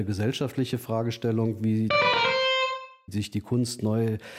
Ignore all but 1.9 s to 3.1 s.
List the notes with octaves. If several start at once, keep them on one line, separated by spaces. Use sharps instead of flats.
D5
B4
A#4
C5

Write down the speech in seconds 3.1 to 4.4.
sich die Kunst neu